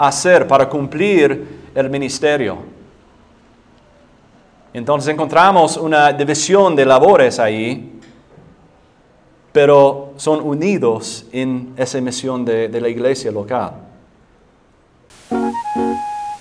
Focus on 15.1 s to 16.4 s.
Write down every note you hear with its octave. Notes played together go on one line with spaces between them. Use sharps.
A#3 C#4 F#4 A#4 F#5
G#5
A#5
G#5
A#3 C#4 F#4 A#4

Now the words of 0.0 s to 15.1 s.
hacer, para cumplir el ministerio. Entonces encontramos una división de labores ahí, pero son unidos en esa misión de, de la iglesia local.